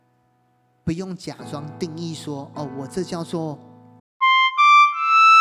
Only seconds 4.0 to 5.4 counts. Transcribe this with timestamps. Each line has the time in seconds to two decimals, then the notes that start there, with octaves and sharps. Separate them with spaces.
4.22 C6
4.58 D6
4.95 E6